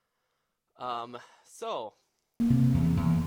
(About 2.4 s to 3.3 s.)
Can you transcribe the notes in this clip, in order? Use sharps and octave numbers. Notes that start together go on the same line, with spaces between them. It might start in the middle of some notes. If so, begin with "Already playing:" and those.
Already playing: A#3
C3
E2
E2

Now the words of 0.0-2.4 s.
Um, so